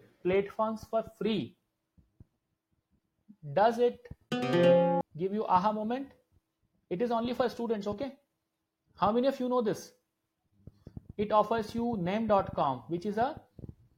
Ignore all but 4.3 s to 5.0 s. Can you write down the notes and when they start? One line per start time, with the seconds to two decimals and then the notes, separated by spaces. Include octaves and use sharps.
4.32 B3
4.42 C3
4.53 F3
4.63 C#4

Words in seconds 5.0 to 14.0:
give you aha moment it is only for students okay how many of you know this it offers you name.com which is a